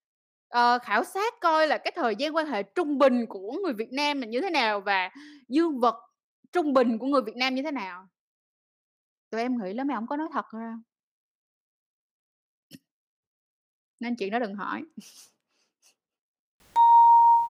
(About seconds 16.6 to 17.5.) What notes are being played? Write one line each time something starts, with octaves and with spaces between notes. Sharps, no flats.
A#5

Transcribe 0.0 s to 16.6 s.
ờ, khảo sát coi là cái thời gian quan hệ trung bình của người Việt Nam là như thế nào và dương vật trung bình của người Việt Nam như thế nào." Tụi em nghĩ là mày không có nói thật ra. Nên chuyện đó đừng hỏi.